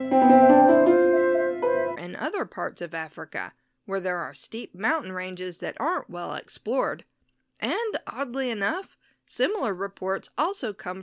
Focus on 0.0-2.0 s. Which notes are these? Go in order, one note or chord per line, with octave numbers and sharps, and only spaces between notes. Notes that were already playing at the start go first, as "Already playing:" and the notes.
Already playing: C4 E5
C4 G5
B3
C4
C5
D4
C5
E4
F4 C5
E5
E5
B4 C5